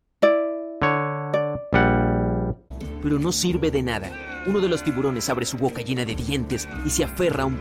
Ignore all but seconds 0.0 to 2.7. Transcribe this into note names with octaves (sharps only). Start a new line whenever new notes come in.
E4 D5
D3 C#5
D5
A#1 G3 F#5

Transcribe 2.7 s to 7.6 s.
Pero no sirve de nada. uno de los tiburones abre su boca llena de dientes y se aferra a un